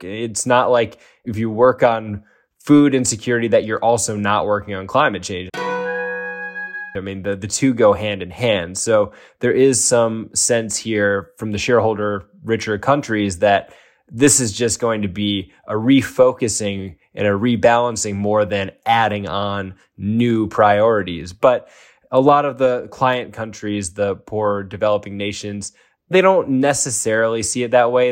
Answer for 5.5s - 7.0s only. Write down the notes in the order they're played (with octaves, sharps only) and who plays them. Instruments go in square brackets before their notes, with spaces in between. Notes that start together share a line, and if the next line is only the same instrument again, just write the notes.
[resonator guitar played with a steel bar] F#3 B4
[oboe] G#5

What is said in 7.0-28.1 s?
I mean the, the two go hand in hand. So there is some sense here from the shareholder richer countries that this is just going to be a refocusing and a rebalancing more than adding on new priorities. But a lot of the client countries, the poor developing nations, they don't necessarily see it that way.